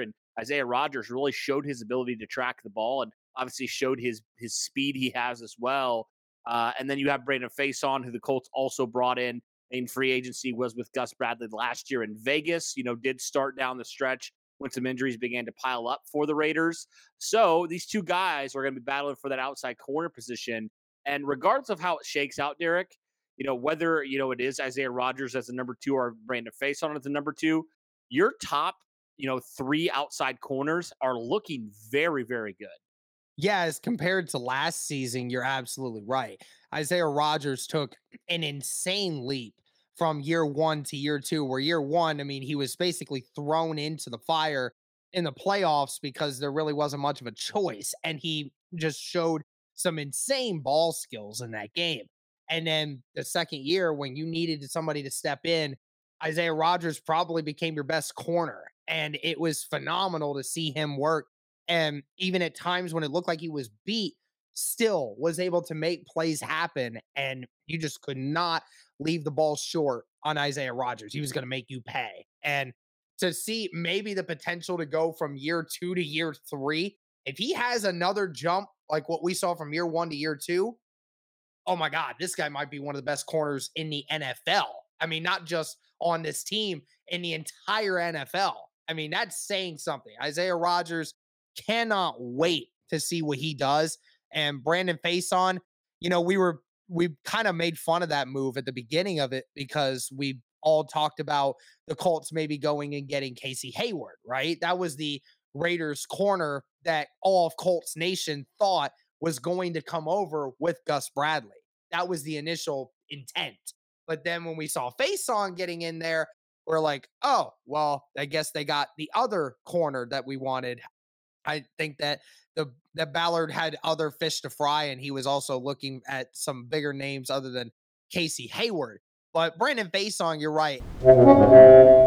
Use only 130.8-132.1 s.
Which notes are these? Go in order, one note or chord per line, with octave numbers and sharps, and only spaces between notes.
C3
B2
C#4
G#2
C3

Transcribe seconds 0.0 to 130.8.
And Isaiah Rodgers really showed his ability to track the ball and obviously showed his his speed he has as well. Uh, and then you have Brandon Facyson, who the Colts also brought in in free agency, was with Gus Bradley last year in Vegas. You know, did start down the stretch when some injuries began to pile up for the Raiders. So these two guys are going to be battling for that outside corner position. And regardless of how it shakes out, Derek, you know, whether, you know, it is Isaiah Rodgers as the number two or Brandon Facyson as the number two, your top, you know, three outside corners are looking very, very good. Yeah, as compared to last season, you're absolutely right. Isaiah Rodgers took an insane leap from year one to year two, where year one, I mean, he was basically thrown into the fire in the playoffs because there really wasn't much of a choice. And he just showed some insane ball skills in that game. And then the second year, when you needed somebody to step in, Isaiah Rodgers probably became your best corner. And it was phenomenal to see him work. And even at times when it looked like he was beat, still was able to make plays happen. And you just could not leave the ball short on Isaiah Rodgers. He was going to make you pay. And to see maybe the potential to go from year two to year three, if he has another jump like what we saw from year one to year two, oh my God, this guy might be one of the best corners in the NFL. I mean, not just on this team, in the entire NFL. I mean, that's saying something. Isaiah Rodgers cannot wait to see what he does. And Brandon Facyson, you know, we were we kind of made fun of that move at the beginning of it because we all talked about the Colts maybe going and getting Casey Hayward, right? That was the Raiders corner that all of Colts Nation thought was going to come over with Gus Bradley. That was the initial intent. But then when we saw Facyson getting in there, we're like, oh, well, I guess they got the other corner that we wanted. I think that the that Ballard had other fish to fry, and he was also looking at some bigger names other than Casey Hayward. But Brandon Facyson, you're right.